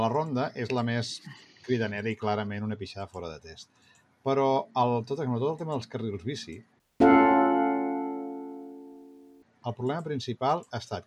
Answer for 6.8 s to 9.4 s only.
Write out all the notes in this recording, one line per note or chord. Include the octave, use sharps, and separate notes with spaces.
C#4 F4 A4 F5 F#5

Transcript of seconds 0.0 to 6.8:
la ronda és la més cridanera i clarament una pixada fora de test. Però el, tot, tot el tema dels carrils bici,